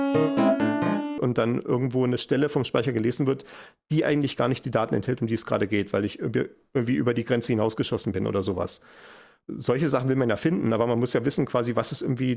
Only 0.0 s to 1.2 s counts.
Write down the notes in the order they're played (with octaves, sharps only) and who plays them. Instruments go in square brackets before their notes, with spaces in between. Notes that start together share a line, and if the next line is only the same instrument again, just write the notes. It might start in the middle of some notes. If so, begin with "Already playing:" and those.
Already playing: [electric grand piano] C#4
[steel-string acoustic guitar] D#3
G#3 C4 E4
[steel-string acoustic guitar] A2 [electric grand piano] D4
[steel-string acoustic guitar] F3 G#3